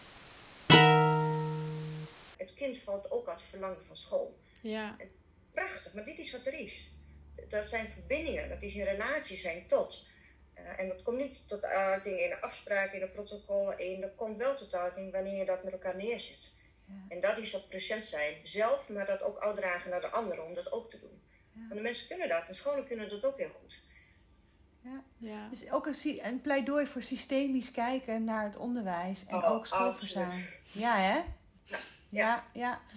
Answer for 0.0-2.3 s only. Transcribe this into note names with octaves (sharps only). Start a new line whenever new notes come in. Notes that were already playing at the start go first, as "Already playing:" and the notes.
D#3 A#4 E5 F#5 B5